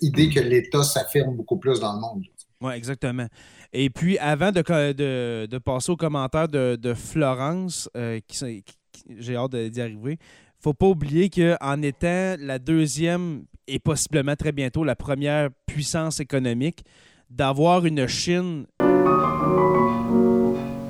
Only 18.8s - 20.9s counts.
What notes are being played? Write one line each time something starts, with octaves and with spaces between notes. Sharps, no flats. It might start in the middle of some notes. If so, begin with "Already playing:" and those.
Already playing: C#3 F#3 B3 D4 F4
D#2 C#6 D#6
C6 D6
D#3 F#3 C6 D6
B5 C#6
A#2 B5 C#6
F#3 A#3 D#4
C#3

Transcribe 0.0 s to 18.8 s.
idée que l'État s'affirme beaucoup plus dans le monde. Oui, exactement. Et puis, avant de, de, de passer aux commentaires de, de Florence, euh, qui, j'ai hâte d'y arriver, faut pas oublier qu'en étant la deuxième et possiblement très bientôt la première puissance économique, d'avoir une Chine